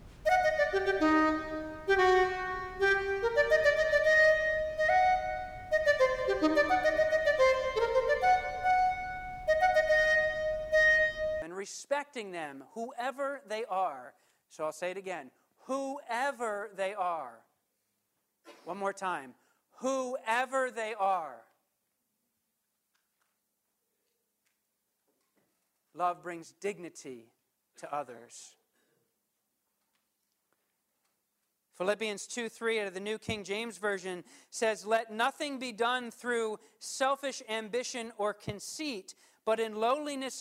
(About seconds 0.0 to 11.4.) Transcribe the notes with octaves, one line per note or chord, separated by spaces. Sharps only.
D#5
F#5
D#5
D5
G4
G4
D#4
G4
F#4
G4
A#4
D5
D#5
D5
D#5
D5
D#5
D#5
F#5
D#5
D5
C5
G4
D#4
D5
F#5
D#5
D#5
D#5
D5
C5
A4
A#4
C5
D5
F#5
F#5
D#5
F#5
D#5
D#5
D#5